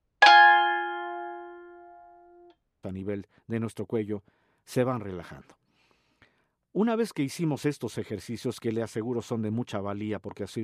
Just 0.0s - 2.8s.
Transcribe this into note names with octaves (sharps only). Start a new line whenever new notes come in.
F4 G#5